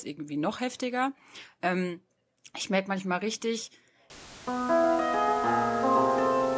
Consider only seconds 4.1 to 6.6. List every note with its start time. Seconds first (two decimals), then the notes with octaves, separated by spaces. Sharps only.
4.47 B3
4.69 E4
4.84 F5
4.99 D#5
5.14 G#4
5.28 G#4
5.44 A#2
5.83 C4
5.96 C3
6.18 A4